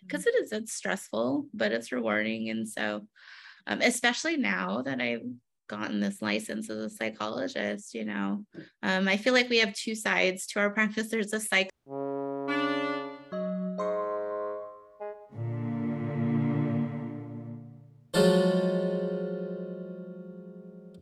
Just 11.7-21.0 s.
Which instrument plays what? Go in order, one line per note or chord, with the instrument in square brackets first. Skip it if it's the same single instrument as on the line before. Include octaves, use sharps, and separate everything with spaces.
[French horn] C#3
[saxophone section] D4
[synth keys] F#3 D#5
[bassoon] G#2 [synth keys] D#5 C6 C#6
[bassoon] G#3
[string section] A#2 D3
[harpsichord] F3 F#3 G#3 F4 A4 C5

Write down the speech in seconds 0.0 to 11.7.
because mm-hmm. it is it's stressful but it's rewarding and so um, especially now that i've gotten this license as a psychologist you know um, i feel like we have two sides to our practice there's a psych